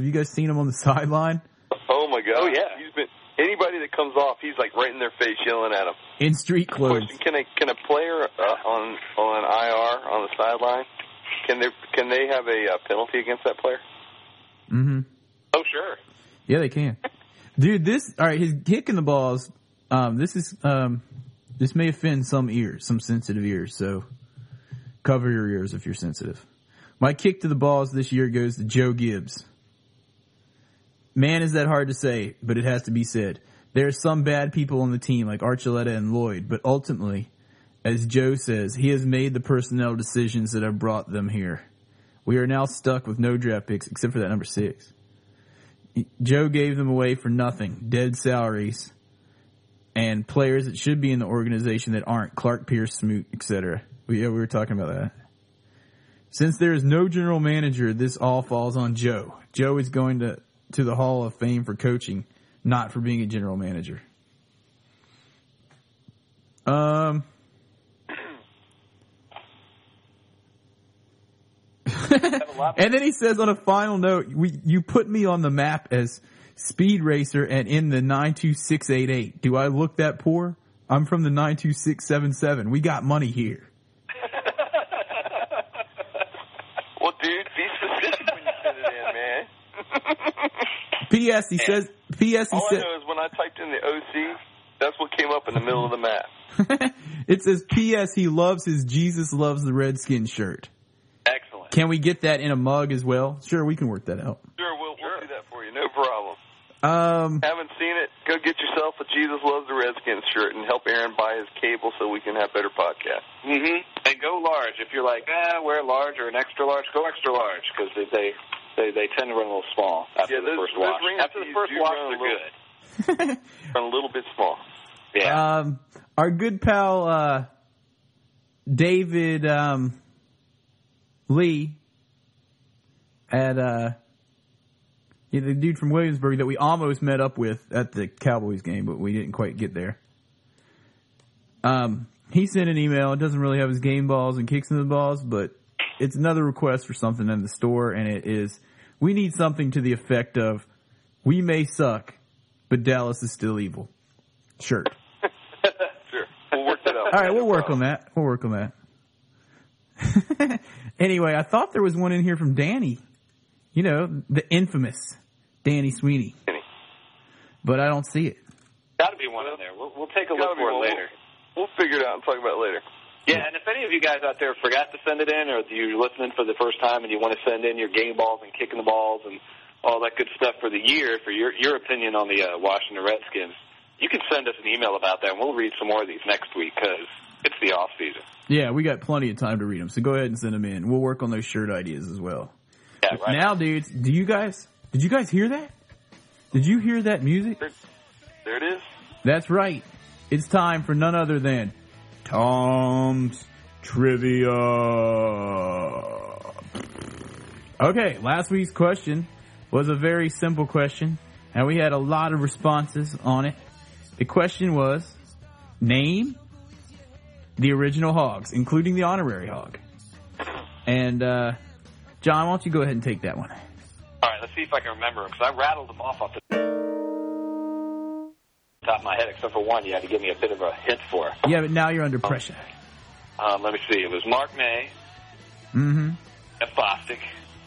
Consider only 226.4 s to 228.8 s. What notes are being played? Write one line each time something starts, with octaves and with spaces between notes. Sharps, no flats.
A3 D#4 A#4 D5